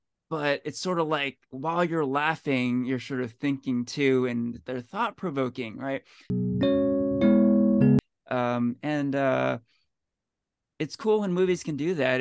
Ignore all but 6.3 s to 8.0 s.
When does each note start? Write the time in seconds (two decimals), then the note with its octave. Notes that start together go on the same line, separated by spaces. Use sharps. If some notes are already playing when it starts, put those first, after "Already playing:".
Already playing: B2 F#3 B3 G#4
6.61 G#3 C#4 F#4 C#5
7.21 G#3 B3 E4 C#5
7.81 C#3 G#3 B3 G#4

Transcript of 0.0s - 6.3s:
but it's sort of like while you're laughing you're sort of thinking too and they're thought provoking right?